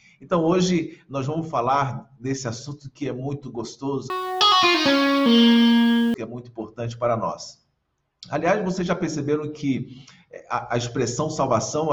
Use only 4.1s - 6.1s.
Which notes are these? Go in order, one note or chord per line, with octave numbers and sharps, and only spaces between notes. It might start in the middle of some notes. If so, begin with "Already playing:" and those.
Already playing: F#4
G#4
F#4
F4
D#4
C#4
A#3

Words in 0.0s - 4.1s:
Então hoje nós vamos falar desse assunto que é muito gostoso,